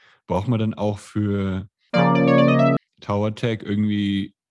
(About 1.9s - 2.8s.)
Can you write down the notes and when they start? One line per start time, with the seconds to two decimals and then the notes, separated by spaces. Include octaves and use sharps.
1.93 C#3 F3 A#3 D5
2.15 D5
2.27 C#5
2.38 D5
2.48 D#5
2.59 E5